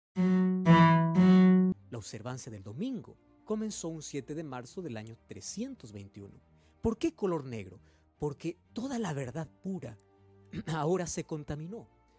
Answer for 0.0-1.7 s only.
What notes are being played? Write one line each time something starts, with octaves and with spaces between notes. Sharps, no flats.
F#3
E3
F#3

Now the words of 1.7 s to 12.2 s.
la observancia del domingo. Comenzó un 7 de marzo del año 321. ¿Por qué color negro? Porque toda la verdad pura ahora se contaminó.